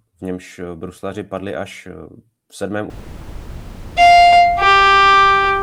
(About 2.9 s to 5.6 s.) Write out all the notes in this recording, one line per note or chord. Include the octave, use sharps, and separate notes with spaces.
F5
G4